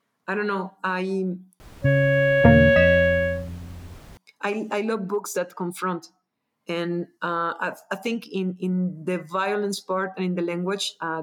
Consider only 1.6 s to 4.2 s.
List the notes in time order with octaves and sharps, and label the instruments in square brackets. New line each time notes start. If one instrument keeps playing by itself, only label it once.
[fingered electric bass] C#3 [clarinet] C#5
[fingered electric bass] E2 D3 [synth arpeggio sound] B2 A#3 A#4
[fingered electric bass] F2 [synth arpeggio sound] D#5 B6 E7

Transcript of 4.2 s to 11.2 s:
I I love books that confront and uh, I, I, think in, in the violence part and in the language, uh,